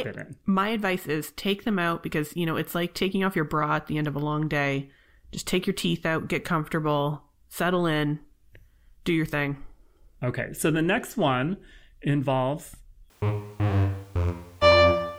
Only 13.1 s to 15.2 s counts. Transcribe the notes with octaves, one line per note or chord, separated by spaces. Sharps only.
G#2
G#2
G2
F2
F2 D5